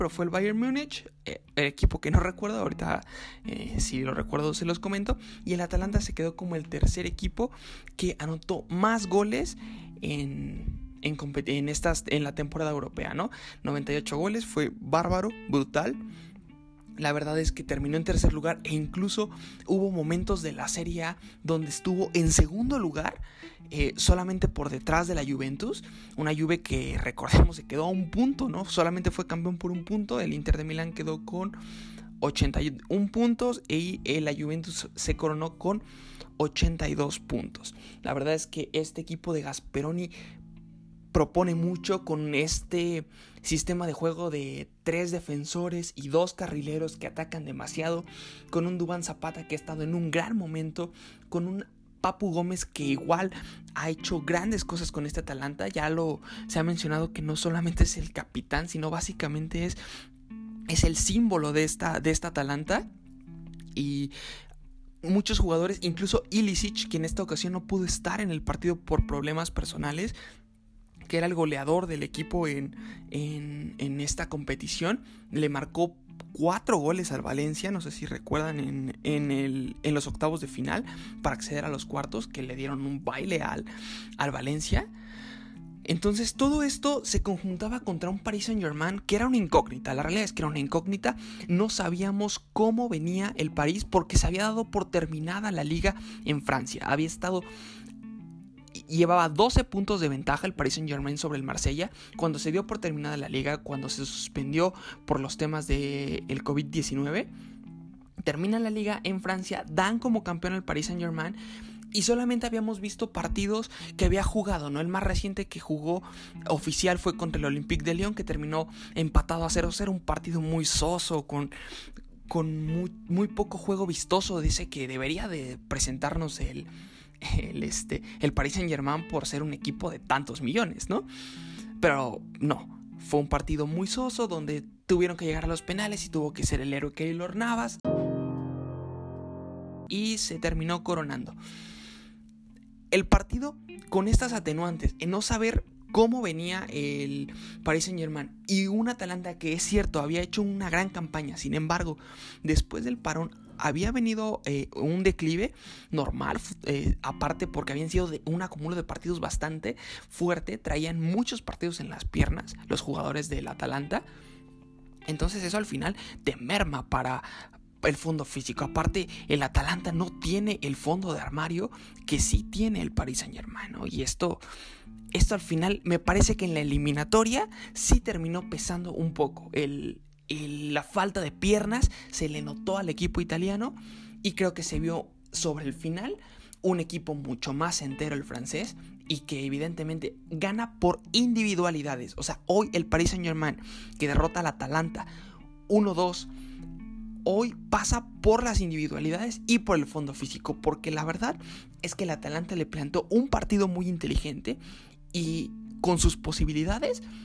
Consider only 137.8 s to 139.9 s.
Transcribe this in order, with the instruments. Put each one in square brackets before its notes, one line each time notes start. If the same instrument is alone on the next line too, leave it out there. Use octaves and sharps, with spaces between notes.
[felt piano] F1 F2 C3 D#3 D#5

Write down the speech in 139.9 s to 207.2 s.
y se terminó coronando. El partido con estas atenuantes, en no saber cómo venía el Paris Saint Germain y un Atalanta que es cierto había hecho una gran campaña, sin embargo, después del parón había venido eh, un declive normal, eh, aparte porque habían sido un acumulo de partidos bastante fuerte, traían muchos partidos en las piernas los jugadores del Atalanta. Entonces eso al final te merma para, el fondo físico. Aparte, el Atalanta no tiene el fondo de armario que sí tiene el Paris Saint Germain. Y esto, esto al final me parece que en la eliminatoria sí terminó pesando un poco. La falta de piernas se le notó al equipo italiano y creo que se vio sobre el final un equipo mucho más entero el francés y que evidentemente gana por individualidades. O sea, hoy el Paris Saint Germain que derrota al Atalanta 1-2 hoy pasa por las individualidades y por el fondo físico, porque la verdad es que el Atalanta le plantó un partido muy inteligente y con sus posibilidades